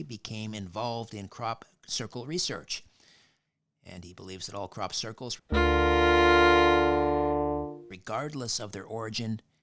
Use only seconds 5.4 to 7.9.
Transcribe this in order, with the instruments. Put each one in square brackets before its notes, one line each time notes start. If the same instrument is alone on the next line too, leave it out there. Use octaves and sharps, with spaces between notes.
[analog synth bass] D2 [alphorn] D3 [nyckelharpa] F4 A#4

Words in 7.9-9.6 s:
regardless of their origin,